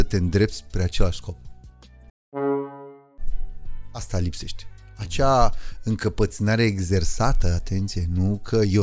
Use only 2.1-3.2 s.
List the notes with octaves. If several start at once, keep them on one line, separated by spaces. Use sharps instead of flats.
C#3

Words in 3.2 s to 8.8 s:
Asta lipsește. Acea încăpățânare exersată, atenție, nu că eu